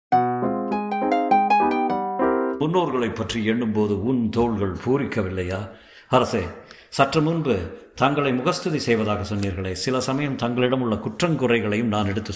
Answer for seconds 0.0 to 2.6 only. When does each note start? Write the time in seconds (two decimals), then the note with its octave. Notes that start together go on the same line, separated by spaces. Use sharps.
0.12 B2 F#5
0.42 G#3 C4 F4
0.71 G#3 G#5
0.91 G5
1.01 C4 D#4 G#4
1.11 F5
1.31 G#3 G5
1.50 G#5
1.60 B3 D#4 G4
1.71 G5
1.90 G3 F#5
2.19 C4 E4 G4 A#4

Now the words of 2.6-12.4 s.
முன்னோர்களை பற்றி எண்ணும்போது உன் தோள்கள் பூரிக்கவில்லையா? அரசே சற்று முன்பு தங்களை முகஸ்துதி செய்வதாக சொன்னீர்களே சில சமயம் தங்களிடம் உள்ள குற்றங்குறைகளையும் நான் எடுத்து